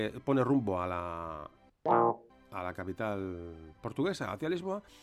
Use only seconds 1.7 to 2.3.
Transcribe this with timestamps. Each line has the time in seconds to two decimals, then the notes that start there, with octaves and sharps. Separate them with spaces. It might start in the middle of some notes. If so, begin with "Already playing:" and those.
1.86 D#3
1.88 F3
1.91 A#2